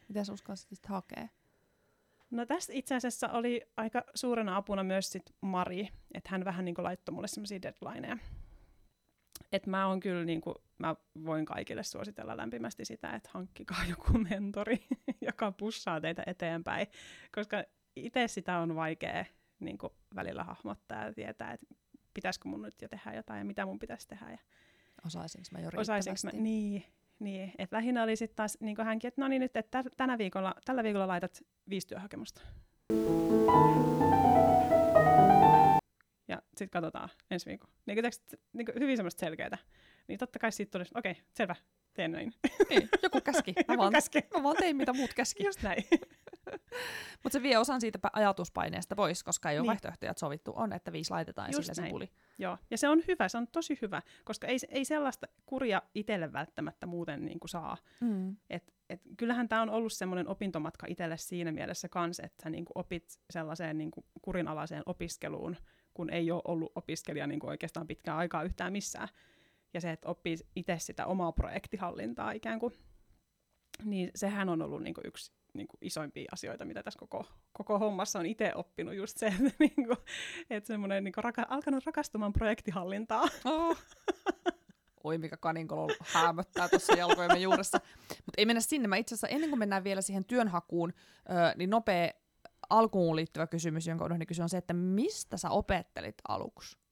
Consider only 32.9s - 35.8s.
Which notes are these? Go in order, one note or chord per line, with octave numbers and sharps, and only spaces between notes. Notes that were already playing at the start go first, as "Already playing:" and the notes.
Already playing: A3 E4
E3
A3
B5
D#3 A5
B3
F#2 A5
G5
B3 F#5
E5
D#4 F#5
D#4 E5
D#3 D#5
F#5
G3 F#5
G5
D#3 A5
G5
A5